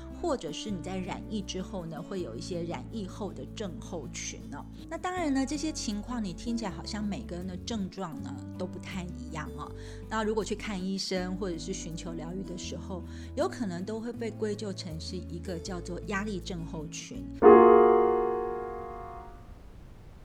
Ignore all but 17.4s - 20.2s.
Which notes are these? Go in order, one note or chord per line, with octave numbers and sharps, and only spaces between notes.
A#3 F4 F#4 G#4